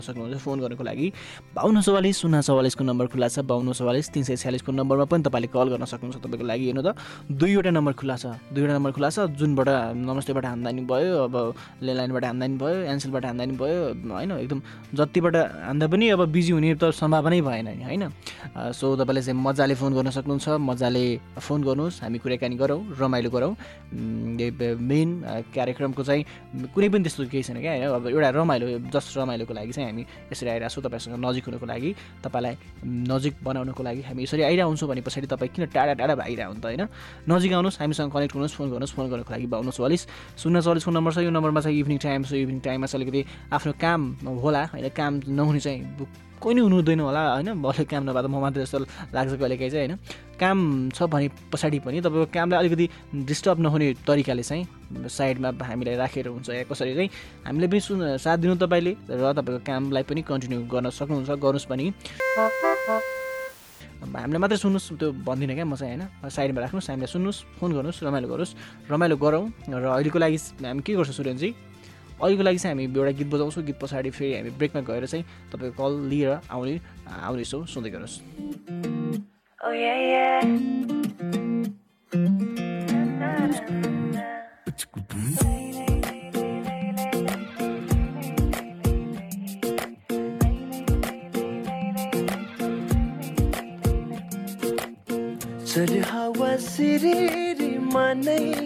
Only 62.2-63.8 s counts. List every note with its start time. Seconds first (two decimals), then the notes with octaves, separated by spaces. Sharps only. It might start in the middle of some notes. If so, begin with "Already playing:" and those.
Already playing: C5
62.37 A3
62.62 E4 G4
62.87 A3